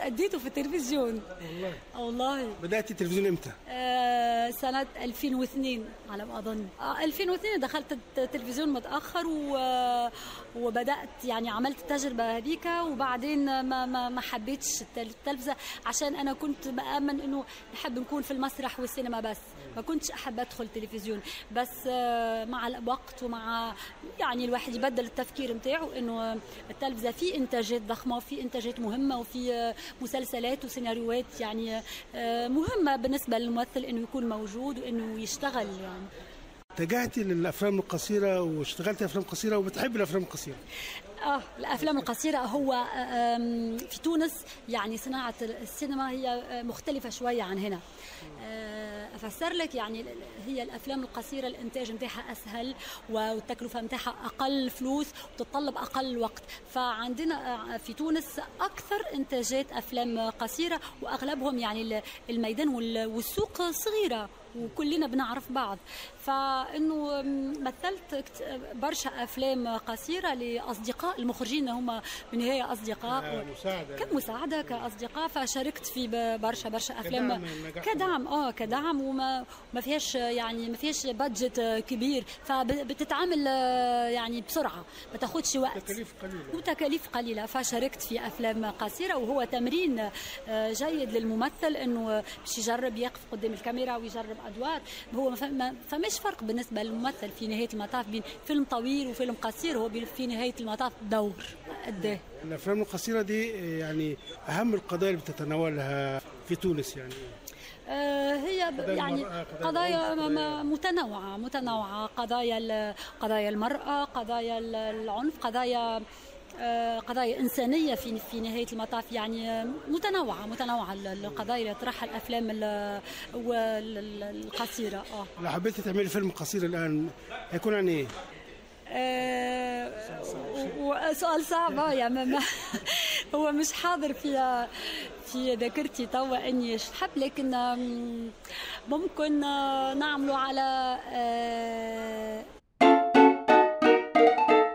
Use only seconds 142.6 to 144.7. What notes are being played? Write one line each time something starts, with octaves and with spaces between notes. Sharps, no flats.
C#4 F4 A4 F5
C#4 F#4 A4
D#4 F#4 A4 D#5
D#4 F#4 A#4
D#4 A#4 F5
F#5
A5
D#4 A4 F5